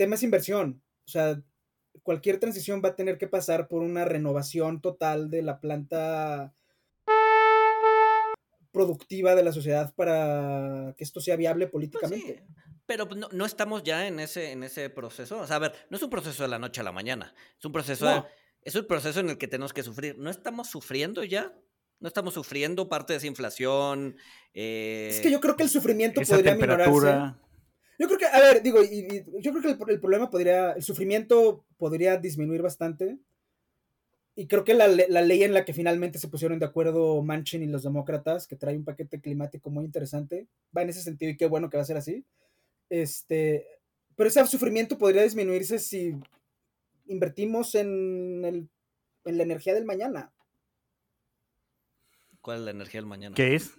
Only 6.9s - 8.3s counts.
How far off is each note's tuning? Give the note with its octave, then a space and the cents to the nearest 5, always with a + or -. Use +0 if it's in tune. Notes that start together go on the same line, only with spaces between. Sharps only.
A4 +0
A4 -5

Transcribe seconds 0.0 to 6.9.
tema es inversión. O sea, cualquier transición va a tener que pasar por una renovación total de la planta